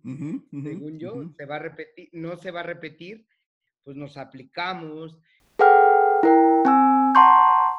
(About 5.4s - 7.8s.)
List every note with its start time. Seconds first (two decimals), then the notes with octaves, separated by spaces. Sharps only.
5.59 G#4 A4 B4 F#5 G5 F6
6.23 E4 A#4 G5
6.65 C4 G#5 E6
7.15 F#5 A5 A#5 C6 C#6 G6